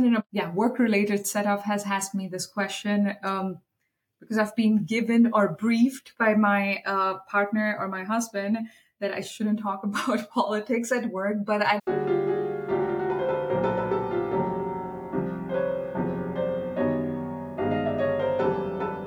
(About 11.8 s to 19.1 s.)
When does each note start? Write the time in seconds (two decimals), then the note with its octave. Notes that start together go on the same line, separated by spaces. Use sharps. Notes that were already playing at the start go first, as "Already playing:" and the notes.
11.87 D#2 D3 G3 F#4 G#4
12.07 F4 G4
12.27 F#4 G#4
12.68 E1 D2 D3 F4 G4
12.79 F#4
12.89 F4
12.99 F#4
13.10 B4
13.19 C5
13.29 A4 B4
13.50 B1 A#2 F#3 A#4 C5
13.64 A4 B4
13.78 A4 B4
13.91 G4 A4
14.11 F4 G4
14.31 F1 D#2 C#3 F#3 A3 G4 A4
15.13 C2 C3 F3
15.49 C5
15.54 B4 C#5
15.95 F#1 E2 C3 F3 G#3
16.36 C5 D5
16.76 F#2 D#3 G3 B3 C#5 D#5
17.58 G#1 G2 D#3 G#3 B3 D#5 F5
17.71 D#5 F5
17.85 D5 E5
17.98 C#5 D#5
18.19 A#4 C5
18.39 F#1 E2 C#3 E3 G3 A4 B4
18.80 A4 B4